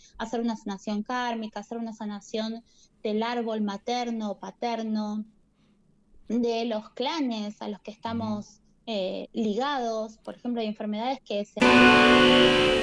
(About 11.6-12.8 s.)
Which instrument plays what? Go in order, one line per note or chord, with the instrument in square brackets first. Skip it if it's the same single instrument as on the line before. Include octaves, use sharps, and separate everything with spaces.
[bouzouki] A2 A4 D5 [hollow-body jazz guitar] B3 [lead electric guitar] D4 C5 [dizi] F#4